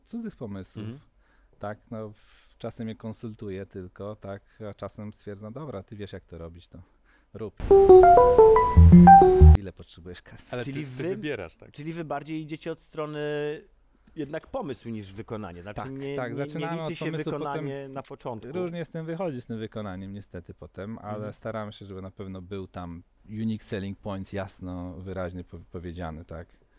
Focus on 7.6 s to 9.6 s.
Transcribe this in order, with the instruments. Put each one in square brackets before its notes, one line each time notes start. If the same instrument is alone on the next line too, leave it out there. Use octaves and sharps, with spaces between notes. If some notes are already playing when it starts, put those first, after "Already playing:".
[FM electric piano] G4
F#4
F5
B4
A4
B5
E2
F3
G5
F#4
D#2